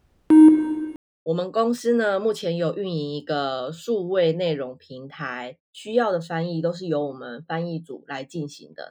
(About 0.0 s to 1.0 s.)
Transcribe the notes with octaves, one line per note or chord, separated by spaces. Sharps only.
D#4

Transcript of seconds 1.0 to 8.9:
我们公司呢，目前有运营一个数位内容平台，需要的翻译都是由我们翻译组来进行的。